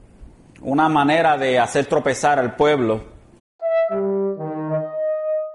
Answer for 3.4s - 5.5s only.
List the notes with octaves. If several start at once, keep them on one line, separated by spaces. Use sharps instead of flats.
E5
G3
D#3
D#5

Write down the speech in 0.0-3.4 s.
una manera de hacer tropezar al pueblo